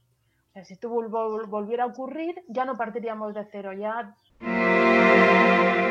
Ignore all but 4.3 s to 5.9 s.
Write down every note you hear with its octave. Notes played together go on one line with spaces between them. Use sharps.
F#3 A#3 F4 G4 C5 E5